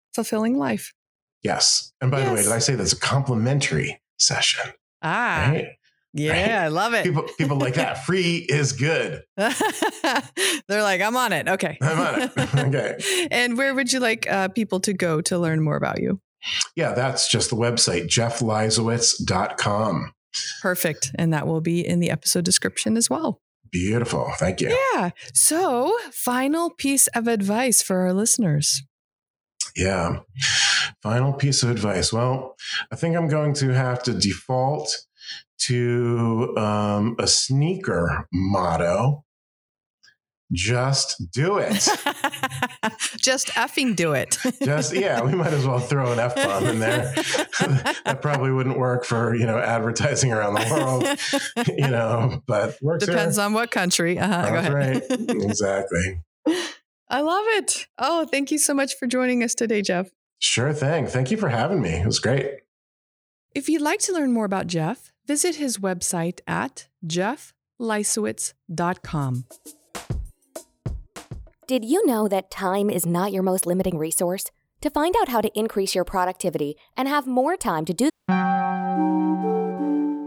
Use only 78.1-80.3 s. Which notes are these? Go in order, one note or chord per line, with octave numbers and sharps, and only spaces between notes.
F#3 G5
D#4
A4
D4